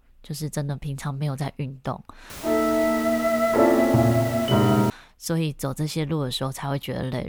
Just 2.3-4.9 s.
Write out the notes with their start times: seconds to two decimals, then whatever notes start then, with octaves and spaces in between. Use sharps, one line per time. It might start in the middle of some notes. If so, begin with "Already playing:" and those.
2.44 A#3 D#4 A4 E5
3.53 C4 C#4 E4 F4 A4 D5
3.94 A#2
4.48 E1 G#2 C#3 G3 F#7